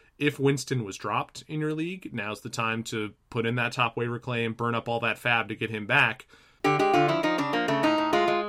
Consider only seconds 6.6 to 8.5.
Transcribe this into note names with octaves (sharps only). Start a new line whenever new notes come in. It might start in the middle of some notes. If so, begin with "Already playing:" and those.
D3 G4
G#3 G4
D3 F4
F3 E4
F3 D#4
C#3 D4
F3 A#3
C#3 A3
A2 D#4
A2
G#3 F4
G#3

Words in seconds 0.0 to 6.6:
if Winston was dropped in your league, now's the time to put in that top waiver claim, burn up all that FAAB to get him back.